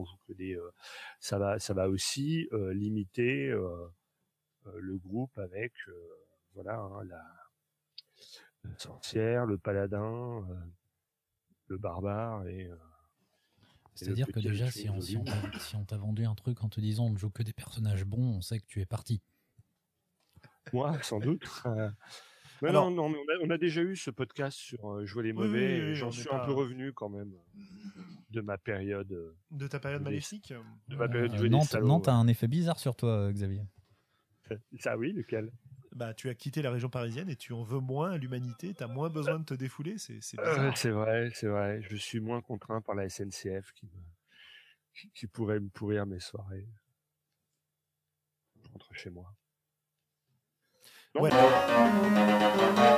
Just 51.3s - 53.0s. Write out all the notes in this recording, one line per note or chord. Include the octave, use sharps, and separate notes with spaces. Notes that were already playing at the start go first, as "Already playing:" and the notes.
B2 C4
C3
C#4
B2
C#4
A#2
A#3
G#3
G3
G#3
G#2
G#2
G#2
A2 G3
G#3
A#2 A3